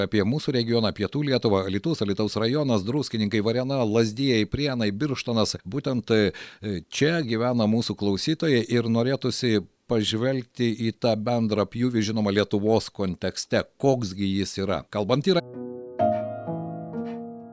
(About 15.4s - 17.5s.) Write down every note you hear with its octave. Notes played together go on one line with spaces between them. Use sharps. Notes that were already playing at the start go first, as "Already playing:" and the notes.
Already playing: B2
B3
A2 D#5 F5
E3
A#3